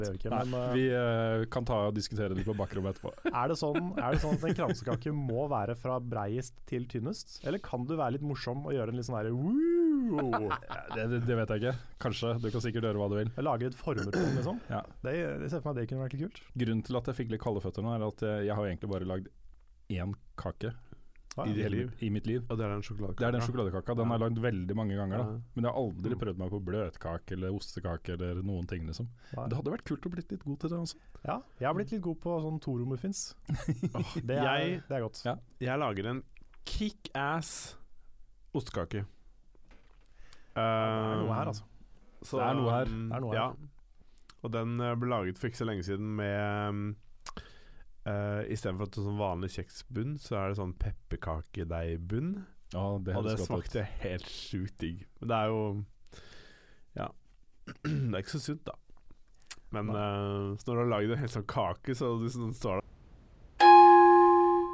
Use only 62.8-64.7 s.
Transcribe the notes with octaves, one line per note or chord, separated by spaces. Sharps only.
F4 G#5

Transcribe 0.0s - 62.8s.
Det gjør ikke. Men nei, vi uh, kan ta og diskutere litt på bakrommet etterpå. er, det sånn, er det sånn at en kransekake må være fra breiest til tynnest? Eller kan du være litt morsom og gjøre en litt sånn herre woo? Det, det, det vet jeg ikke. Kanskje. Du kan sikkert gjøre hva du vil. Jeg lager et former på den, liksom? Ja. Det, jeg ser for meg at det kunne vært litt kult. Grunnen til at jeg fikk litt kalde føtter nå, er at jeg, jeg har egentlig bare lagd én kake Ah, I ja. I, liv? i mitt liv. Og det er den sjokoladekaka? Det er den sjokoladekaka. Den har jeg lagd veldig mange ganger, da. Men jeg har aldri Mm. prøvd meg på bløtkake eller ostekake eller noen ting, liksom. Nei. Det hadde vært kult å blitt litt god til det også. Ja, jeg har blitt litt god på sånn Toro-muffins. Det, er- det er godt. Ja. jeg lager en kickass ostekake. Det er noe her, altså. Så, Det er noe her. um, Det er noe her. Ja. Og den eh, ble laget for ikke så lenge siden med um, uh, Istedenfor at det er sånn vanlig kjeksbunn, så er det sånn pepperkakedeigbunn. Ja, det Og det smakte godt ut. helt sjukt digg. Men det er jo Ja. det er ikke så sunt, da. Men uh, så når du har lagd en hel sånn kake, så du sånn, står